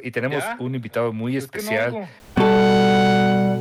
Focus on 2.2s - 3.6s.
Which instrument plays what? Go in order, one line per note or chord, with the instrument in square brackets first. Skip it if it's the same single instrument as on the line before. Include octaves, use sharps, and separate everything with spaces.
[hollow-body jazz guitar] B2 A4 [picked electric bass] G3 [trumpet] F#5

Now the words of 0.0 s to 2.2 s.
y tenemos ¿Ya? un invitado muy Es que no especial.